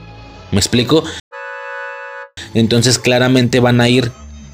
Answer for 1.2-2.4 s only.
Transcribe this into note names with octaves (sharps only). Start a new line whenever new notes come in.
B4 C#5 A5 D#6 E6 F#6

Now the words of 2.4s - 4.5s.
Entonces claramente van a ir